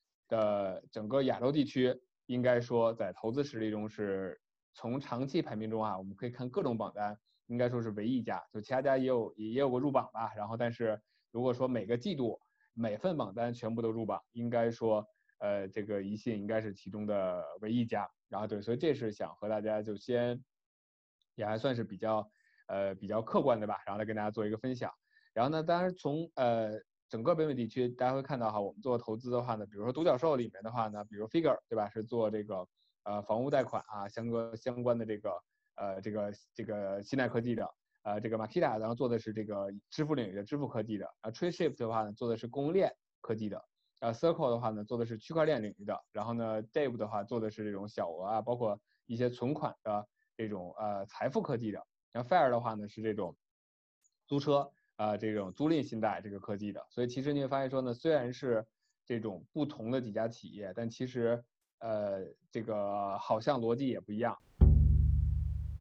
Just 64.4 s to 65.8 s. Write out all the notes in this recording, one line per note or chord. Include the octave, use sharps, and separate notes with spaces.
G#1 D2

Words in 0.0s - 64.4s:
的整个亚洲地区应该说在投资实力中是。从长期排名中啊，我们可以看各种榜单，应该说是唯一一家，就其他家也有也有过入榜吧。然后，但是如果说每个季度每份榜单全部都入榜，应该说，呃，这个宜信应该是其中的唯一一家。然后对，所以这是想和大家就先，也还算是比较，呃，比较客观的吧。然后来跟大家做一个分享。然后呢，当然从呃 整个北美地区，大家会看到哈，我们做投资的话呢，比如说独角兽里面的话呢，比如 Figure 对吧，是做这个 呃房屋贷款啊相关相关的这个呃这个这个信贷科技的，呃这个 Makita 然后做的是这个支付领域的支付科技的，啊 TradeShift 的话呢做的是供应链科技的，啊 Circle 的话呢做的是区块链领域的，然后呢 Dave 的话做的是这种小额啊，包括一些存款的这种呃财富科技的，然后 Fair 的话呢是这种 租车。啊，这种租赁信贷这个科技的，所以其实你会发现说呢，虽然是这种不同的几家企业，但其实呃，这个好像逻辑也不一样。